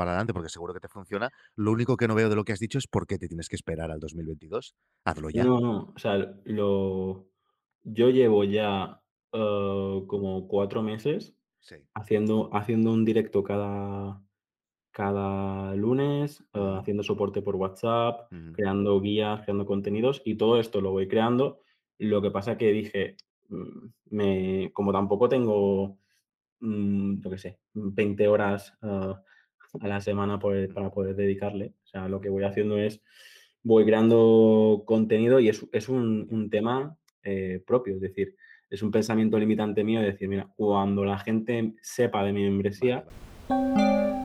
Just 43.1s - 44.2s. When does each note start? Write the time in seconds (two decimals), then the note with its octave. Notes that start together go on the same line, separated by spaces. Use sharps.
43.50 C4 C#5 G5
43.76 G#3 D5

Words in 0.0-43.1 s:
para adelante porque seguro que te funciona. Lo único que no veo de lo que has dicho es por qué te tienes que esperar al 2022. Hazlo ya. No, no, o sea, lo, yo llevo ya eh, como cuatro meses Haciendo, haciendo un directo cada, cada lunes, eh, haciendo soporte por WhatsApp, creando guías, creando contenidos y todo esto lo voy creando. Lo que pasa que dije, mm, me, como tampoco tengo, mm, lo que sé, 20 horas eh, a la semana para poder dedicarle, o sea, lo que voy haciendo es, voy creando contenido y es, es un, un tema eh, propio, es decir, es un pensamiento limitante mío de decir, mira, cuando la gente sepa de mi membresía